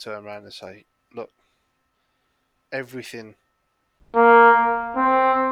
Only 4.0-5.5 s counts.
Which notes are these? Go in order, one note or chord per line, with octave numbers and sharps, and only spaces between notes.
A#3
C4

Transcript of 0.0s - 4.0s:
turn around and say, "Look, everything,